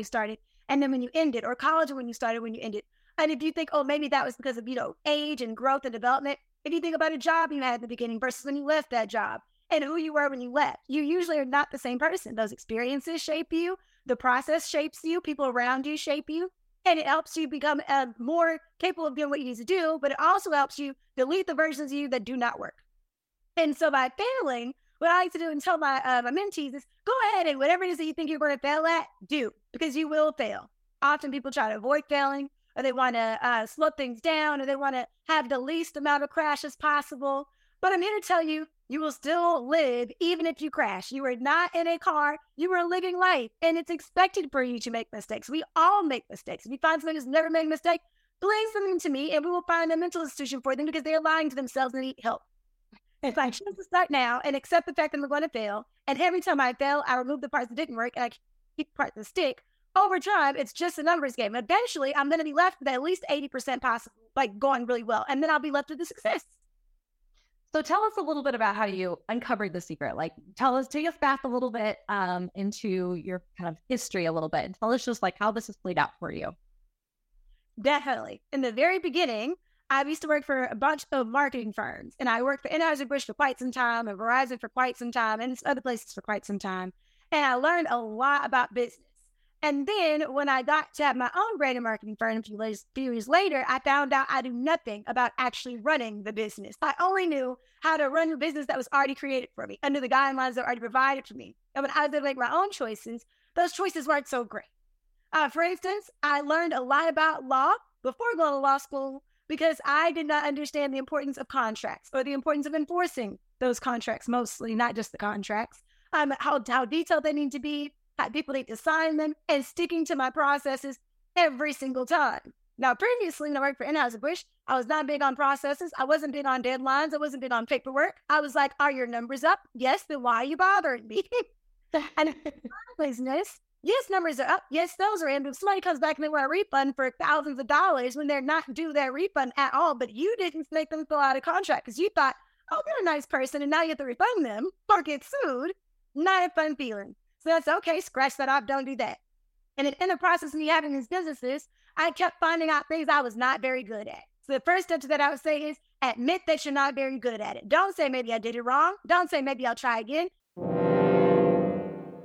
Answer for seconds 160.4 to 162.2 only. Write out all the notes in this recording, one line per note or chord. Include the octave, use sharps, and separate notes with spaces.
E2 G2 C3 D#3 F3 F#3